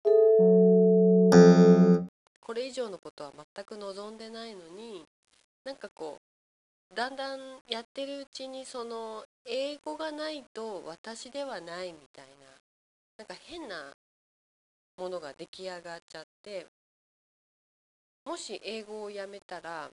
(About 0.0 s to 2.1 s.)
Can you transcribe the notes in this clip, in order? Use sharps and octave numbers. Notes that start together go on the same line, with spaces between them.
G#4 A4 E5
F#3
F2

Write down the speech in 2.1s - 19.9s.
これ以上のことは全く望んでないのになんかこうだんだんやってるうちにその英語がないと私ではないみたいななんか変なものが出来上がっちゃってもし英語をやめたら